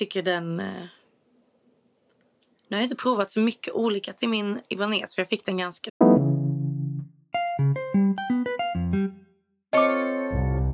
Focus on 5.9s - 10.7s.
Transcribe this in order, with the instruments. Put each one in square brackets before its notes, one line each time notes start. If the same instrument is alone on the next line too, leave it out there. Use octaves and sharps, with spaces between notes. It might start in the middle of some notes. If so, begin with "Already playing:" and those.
[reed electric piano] F3 G3 A3 B3 D#4 E4
C#3 E3
[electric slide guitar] F5
C#3
C5
G3
G5
B3
B4
F5
F2
G3
[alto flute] C4 [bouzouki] F4 A4 C#5 [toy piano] D#5 D6
[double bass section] C2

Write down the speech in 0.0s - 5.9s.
tycker den... Nu har jag inte provat så mycket olika till min Ibanez. För jag fick den ganska